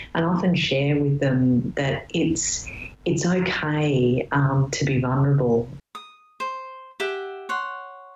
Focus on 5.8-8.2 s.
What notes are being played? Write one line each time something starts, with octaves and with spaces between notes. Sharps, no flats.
D#6
C5
G4 E5 F#5 G#5
C#5 F#5 C6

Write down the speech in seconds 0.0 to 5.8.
and often share with them that it's it's okay um, to be vulnerable.